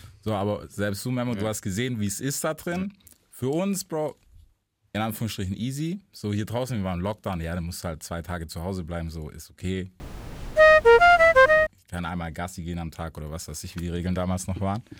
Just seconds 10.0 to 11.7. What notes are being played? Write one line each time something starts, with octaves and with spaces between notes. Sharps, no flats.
D#5
A#4
F5
E5
C5
D#5